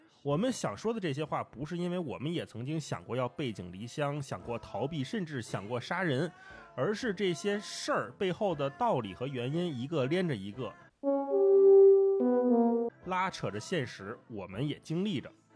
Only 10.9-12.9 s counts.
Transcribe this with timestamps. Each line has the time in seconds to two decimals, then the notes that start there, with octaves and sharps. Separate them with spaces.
11.04 C#4
11.32 G4
12.20 B3
12.50 A#3